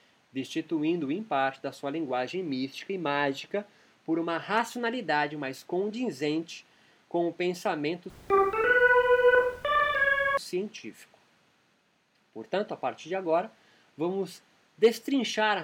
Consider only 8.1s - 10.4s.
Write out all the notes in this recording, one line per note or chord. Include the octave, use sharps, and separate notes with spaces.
G4
A4
B4
D5
D5
C#5